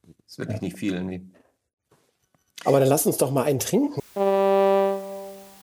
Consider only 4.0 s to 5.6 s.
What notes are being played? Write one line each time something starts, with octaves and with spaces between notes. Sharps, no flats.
G3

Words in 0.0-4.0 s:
ist wirklich ja. nicht viel. Nee. Aber dann lass uns doch mal einen trinken.